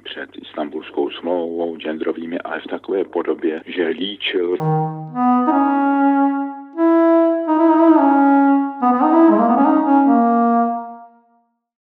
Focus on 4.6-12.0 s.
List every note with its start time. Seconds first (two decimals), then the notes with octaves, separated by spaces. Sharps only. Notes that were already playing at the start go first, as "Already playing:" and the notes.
Already playing: D#3
5.10 B3
5.47 D#4
5.51 C#4
6.76 E4
7.47 D#4
7.58 E4
7.68 D#4
7.79 E4
7.89 D#4
7.99 C#4
8.82 B3
8.92 B3
9.03 D#4
9.13 E4
9.30 G#3
9.38 A#3
9.48 B3
9.56 C#4
9.65 D#4
9.85 C#4
10.06 A#3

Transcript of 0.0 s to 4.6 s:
před istambulskou smlouvou, genderovými, ale v takové podobě, že líčil